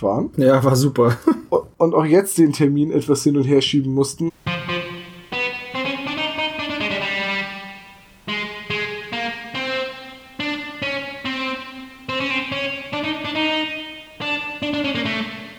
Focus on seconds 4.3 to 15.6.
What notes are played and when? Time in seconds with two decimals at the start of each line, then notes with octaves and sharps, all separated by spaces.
4.47 F3
4.69 F3
5.32 B3
5.75 C4
5.85 C#4
6.07 D4
6.17 D#4
6.38 D#4
6.59 D4
6.70 D4
6.80 G#3
6.91 G3
7.01 G3
8.28 G#3
8.70 G#3
9.13 A#3
9.55 C4
10.40 D4
10.82 C#4
11.25 C4
12.09 C4
12.20 C#4
12.31 C4
12.52 C#4
12.94 D4
13.05 D#4
13.25 D4
13.36 D#4
14.21 D4
14.63 D4
14.73 D4
14.84 C#4
14.95 A#3
15.05 A3